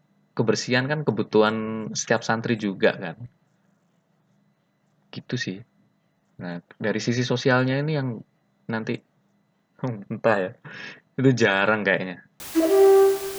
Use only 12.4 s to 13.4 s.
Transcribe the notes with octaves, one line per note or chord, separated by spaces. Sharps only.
E4
E5
G4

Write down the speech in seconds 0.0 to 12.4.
kebersihan kan kebutuhan setiap santri juga kan. Gitu sih. Nah dari sisi sosialnya ini yang nanti entah ya itu jarang kayaknya